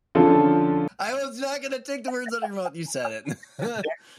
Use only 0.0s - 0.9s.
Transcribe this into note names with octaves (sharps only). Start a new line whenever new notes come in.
D3 F3 C#4 F4 A4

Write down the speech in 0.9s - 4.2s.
I was not going to take the words out of your mouth. You said it. they're,